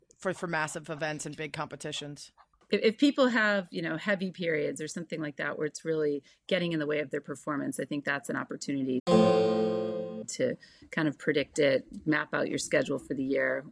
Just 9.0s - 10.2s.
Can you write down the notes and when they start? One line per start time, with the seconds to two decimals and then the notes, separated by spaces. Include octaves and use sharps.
9.07 A2 F3